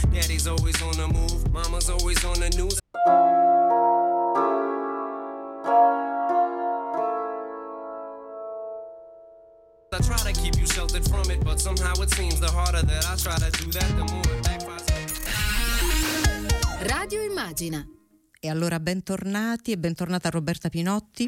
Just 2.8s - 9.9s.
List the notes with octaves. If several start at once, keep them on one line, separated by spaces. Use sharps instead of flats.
F5
F3 C#4 E4 E5
A#4
A3 C#4 E4 G4
A#3 C#4 E4
F4
A3 E4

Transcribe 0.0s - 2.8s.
Daddy's always on the move, mama's always on the news.